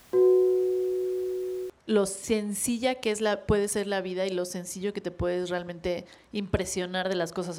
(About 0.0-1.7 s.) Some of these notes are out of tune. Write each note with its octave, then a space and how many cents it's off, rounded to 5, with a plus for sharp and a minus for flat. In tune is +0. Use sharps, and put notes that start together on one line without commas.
F#4 +0 B4 +0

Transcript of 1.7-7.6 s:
lo sencilla que es la puede ser la vida y lo sencillo que te puedes realmente impresionar de las cosas.